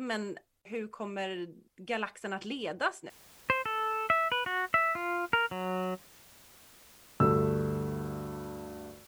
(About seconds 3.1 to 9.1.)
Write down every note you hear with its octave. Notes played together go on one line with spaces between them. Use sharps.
C5
A4
E5
B4
F#4
E5
F4
A#4
F#3
D2 G2 A3 E6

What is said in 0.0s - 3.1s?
Men hur kommer galaxen att ledas nu?